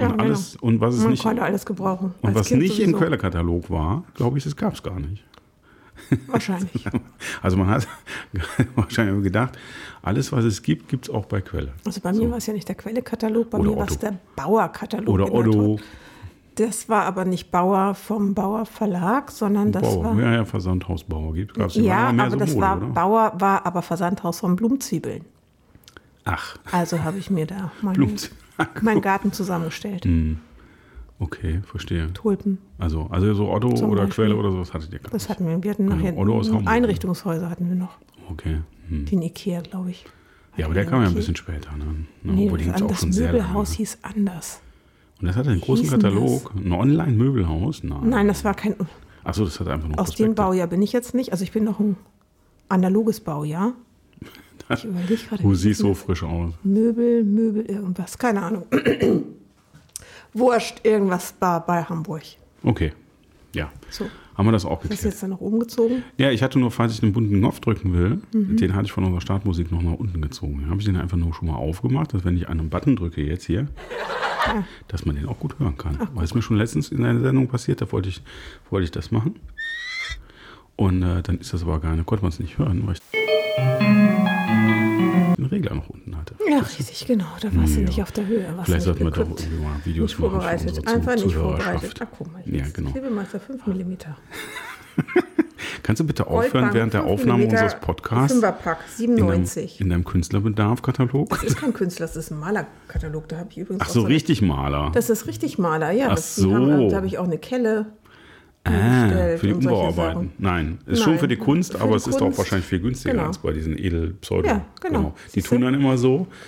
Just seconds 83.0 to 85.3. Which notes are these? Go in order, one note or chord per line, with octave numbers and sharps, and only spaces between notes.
A4
D#5
C3
G#3
F#3
G#5
A2
E4
F#3
F3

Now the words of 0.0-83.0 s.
Ja, und alles, genau. und was es Man nicht, konnte alles gebrauchen. und was Kind nicht im sowieso. Quellekatalog war, glaube ich, das gab es gar nicht. Wahrscheinlich. Also man hat wahrscheinlich gedacht, alles, was es gibt, gibt es auch bei Quelle. Also bei mir war es ja nicht der Quelle-Katalog, bei Oder mir war es der Bauer-Katalog. Oder Otto. Das war aber nicht Bauer vom Bauer Verlag, sondern das Bauer. war. Ja, ja, Versandhausbauer gibt es. Ja, aber so das Mode, war oder? Bauer war aber Versandhaus von Blumzwiebeln. Ach, Also habe ich mir da meinen, meinen Garten zusammengestellt. Hm. Okay, verstehe. Tulpen, Also, also so Otto Zum oder Beispiel. Quelle oder sowas hattet ihr gar das hatten wir. Wir hatten nachher Otto aus Hamburg. Einrichtungshäuser hatten wir noch. Okay. Hm. Den Ikea, glaube ich. Ja, aber der kam ja ein bisschen später. Ne? Ne, Nee, obwohl, das, das. Möbelhaus hieß anders. Und das hatte einen großen Katalog. Ein Online-Möbelhaus? Nein. Nein, das war kein. Achso, das hat einfach nur Aus dem Baujahr bin ich jetzt nicht. Also ich bin noch ein analoges Baujahr. Ich überlege gerade. Du wie siehst so das? frisch aus. Möbel, Möbel, irgendwas. Keine Ahnung. Wurscht, irgendwas bei Hamburg. Okay. Ja. So. Haben wir das auch Das ist geklärt? jetzt dann noch umgezogen. Ja, ich hatte nur, falls ich den bunten Knopf drücken will, Mhm. den hatte ich von unserer Startmusik noch nach unten gezogen. Dann habe ich den einfach nur schon mal aufgemacht, dass wenn ich einen Button drücke jetzt hier, dass man den auch gut hören kann. Weil es mir schon letztens in einer Sendung passiert, da wollte ich, wollte ich das machen. Und äh, dann ist das aber gar nicht, konnte man es nicht hören, weil ich